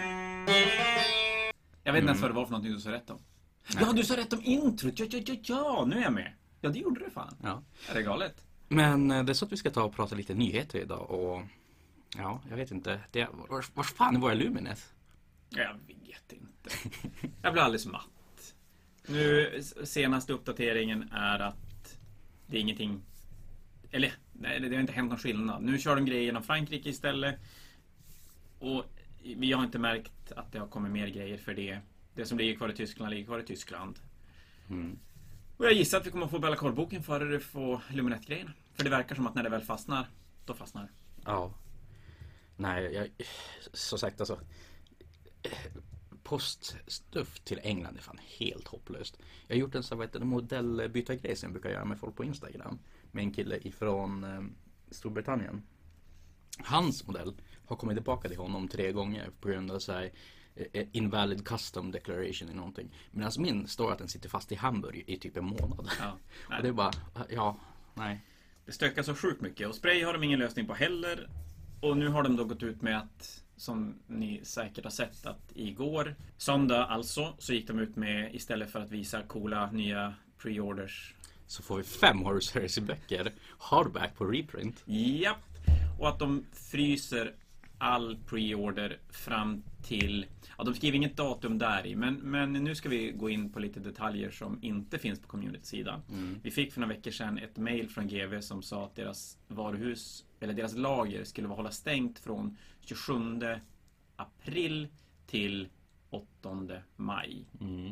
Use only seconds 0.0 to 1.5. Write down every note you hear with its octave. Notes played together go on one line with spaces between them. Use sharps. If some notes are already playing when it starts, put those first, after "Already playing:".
Already playing: F#3
G3
A3
A#3
A3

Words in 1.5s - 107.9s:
Jag vet inte ens vad det var för någonting du sa rätt om. Ja, du sa rätt om introt! Ja, ja, ja, ja, nu är jag med. Ja, det gjorde du fan. Ja. Är det galet? Men eh, det är så att vi ska ta och prata lite nyheter idag och ja, jag vet inte. Det, var, var fan är våra Lumines? Jag vet inte. Jag blir alldeles matt. Nu, senaste uppdateringen är att det är ingenting... Eller, nej, det har inte hänt någon skillnad. Nu kör de grejer genom Frankrike istället. Och vi har inte märkt att det har kommit mer grejer för det. Det som ligger kvar i Tyskland ligger kvar i Tyskland. Mm. Och jag gissar att vi kommer att få Bellacore-boken före du får Luminette-grejerna. För det verkar som att när det väl fastnar, då fastnar det. Ja. Nej, jag, så sagt alltså. Poststuff till England är fan helt hopplöst. Jag har gjort en sån det, modellbytargrej som jag brukar göra med folk på Instagram. Med en kille ifrån eh, Storbritannien. Hans modell har kommit tillbaka till honom tre gånger på grund av så här, eh, invalid custom declaration i någonting. Medan min står att den sitter fast i Hamburg i typ en månad. Ja. Och det är bara, ja, nej. Det stökar så sjukt mycket och spray har de ingen lösning på heller. Och nu har de då gått ut med att, som ni säkert har sett, att igår, söndag alltså, så gick de ut med istället för att visa coola nya pre-orders. Så får vi fem Horus Heresy-böcker hardback på reprint. Japp! Och att de fryser all pre-order fram till... Ja, de skriver inget datum där i, men, men nu ska vi gå in på lite detaljer som inte finns på community-sidan. Vi fick för några veckor sedan ett mail från GV som sa att deras varuhus, eller deras lager, skulle vara hålla stängt från 27 april till 8 maj.